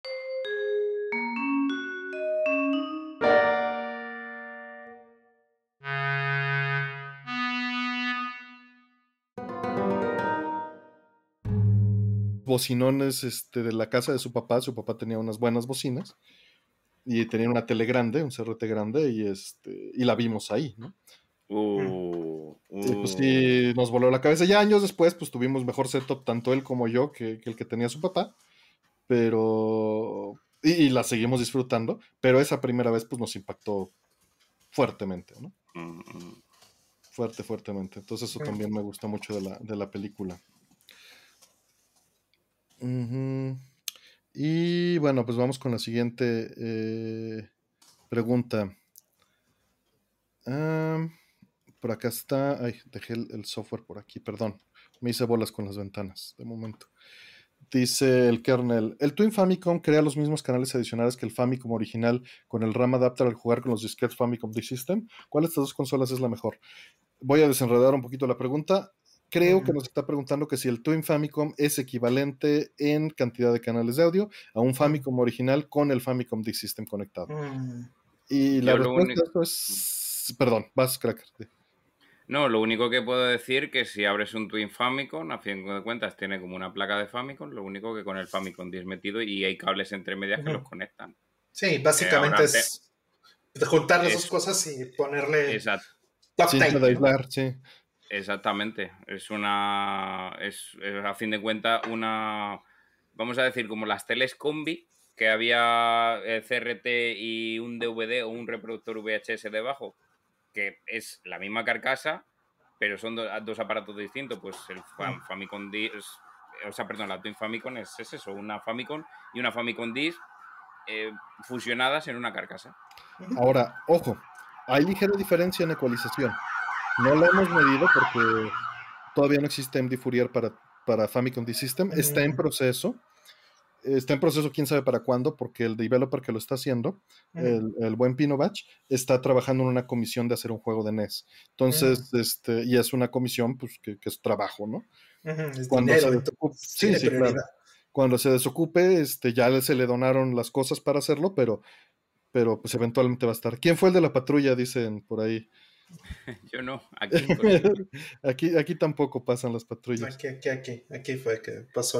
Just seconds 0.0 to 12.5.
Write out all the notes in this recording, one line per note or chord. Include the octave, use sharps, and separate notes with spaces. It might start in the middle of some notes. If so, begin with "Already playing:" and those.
C5
G#4
A#3
C#4
F#4
D#5
C#4
D#4
A#3 A#4 D5 F#5
C#3
B3
B3
F4
B3
G3
D#4
A#4
D#4
G#2 G3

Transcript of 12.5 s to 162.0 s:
bocinones este, de la casa de su papá. Su papá tenía unas buenas bocinas y tenía una tele grande, un CRT grande, y este, y la vimos ahí, ¿no? Uh, pues sí, nos voló la cabeza. Ya años después, pues tuvimos mejor setup, tanto él como yo, que, el que tenía su papá. Pero. Y, la seguimos disfrutando. Pero esa primera vez, pues nos impactó fuertemente, ¿no? Fuerte, fuertemente. Entonces, eso también me gusta mucho de la, de la película. Y bueno, pues vamos con la siguiente eh, pregunta. por acá está. Ay, dejé el, software por aquí, perdón. Me hice bolas con las ventanas de momento. Dice el kernel, el Twin Famicom crea los mismos canales adicionales que el Famicom original con el RAM adapter al jugar con los disquetes Famicom D-System. ¿Cuál de estas dos consolas es la mejor? Voy a desenredar un poquito la pregunta. Creo que nos está preguntando que si el Twin Famicom es equivalente en cantidad de canales de audio a un Famicom original con el Famicom D System conectado. Mm. Y la respuesta a esto es. Perdón, vas, Cracker. No, lo único que puedo decir que si abres un Twin Famicom, a fin de cuentas tiene como una placa de Famicom, lo único que con el Famicom 10 metido y hay cables entre medias que los conectan. Sí, básicamente es juntar las dos cosas y ponerle. Exacto. sí. Exactamente. Es una. Es, a fin de cuentas una. Vamos a decir, como las teles combi, que había eh, CRT y un DVD o un reproductor VHS debajo, que es la misma carcasa, pero son dos aparatos distintos. Pues el Famicom D o sea, perdón, la Twin Famicom es, eso, una Famicom y una Famicom Disk eh, fusionadas en una carcasa. Ahora, ojo, hay ligera diferencia en ecualización. No la hemos medido porque todavía no existe MD Fourier para, para Famicom D System. Está en proceso. Está en proceso, quién sabe para cuándo, porque el developer que lo está haciendo, el, buen Pino Batch, está trabajando en una comisión de hacer un juego de NES. Entonces, este, y es una comisión pues, que, es trabajo, ¿no? cuando, se desocupe, sí, sí, cuando se desocupe, este, ya se le donaron las cosas para hacerlo, pero, pero pues eventualmente va a estar. ¿Quién fue el de la patrulla? Dicen por ahí. Yo no, aquí, aquí, tampoco pasan las patrullas. Aquí, aquí, aquí, aquí fue que pasó